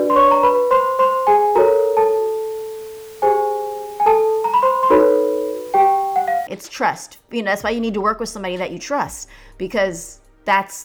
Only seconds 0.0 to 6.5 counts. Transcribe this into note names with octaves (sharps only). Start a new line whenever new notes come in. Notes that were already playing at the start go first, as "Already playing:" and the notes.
Already playing: D4 F#4 B4 D5
C6
C#5 C#6
A#5
B4 B5
C5 C6
C5 C6
G#4 G#5
F#4 A4 A#4 C#5 A#5
A4 A5
G4 G#4 C5 G#5
G#5
A4 A5
A#5
B5
C5 C6
C6
D#4 F#4 A4 B4 C#5 B5
G4 G5
F#5
F5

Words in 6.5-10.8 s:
It's trust. You know that's why you need to work with somebody that you trust because that's